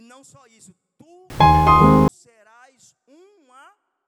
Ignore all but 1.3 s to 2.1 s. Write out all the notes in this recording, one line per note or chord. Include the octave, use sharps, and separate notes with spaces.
D#2 G#5 C6
C6 D#6
D#3 G#3 C4